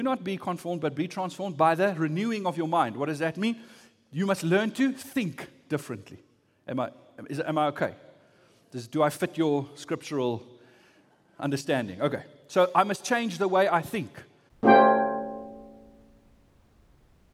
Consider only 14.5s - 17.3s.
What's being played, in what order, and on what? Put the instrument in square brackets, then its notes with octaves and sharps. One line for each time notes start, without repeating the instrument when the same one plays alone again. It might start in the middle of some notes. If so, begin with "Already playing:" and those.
[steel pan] A3 C#4 F4 G4 C5 G5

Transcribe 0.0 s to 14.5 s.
not be conformed, but be transformed by the renewing of your mind. What does that mean? You must learn to think differently. Am I, is, am I okay? Does, do I fit your scriptural understanding? Okay. So I must change the way I think.